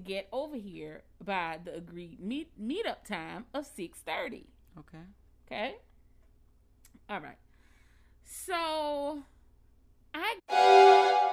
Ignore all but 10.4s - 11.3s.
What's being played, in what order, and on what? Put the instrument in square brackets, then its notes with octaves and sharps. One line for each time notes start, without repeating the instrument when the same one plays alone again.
[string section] G4 B4 D5 F5 F#5 G#5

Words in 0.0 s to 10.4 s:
get over here by the agreed meet meetup time of six thirty. Okay. Okay. All right. So I